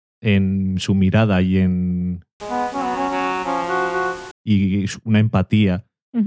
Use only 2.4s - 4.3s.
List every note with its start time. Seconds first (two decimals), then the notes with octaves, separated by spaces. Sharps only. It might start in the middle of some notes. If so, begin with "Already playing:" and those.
Already playing: G#3
2.50 B3
2.74 F#3 C#4
2.84 B3
2.95 C#4
3.10 F#3
3.45 F3 C#4
3.69 F#4
3.93 F#4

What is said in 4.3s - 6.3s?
y una empatía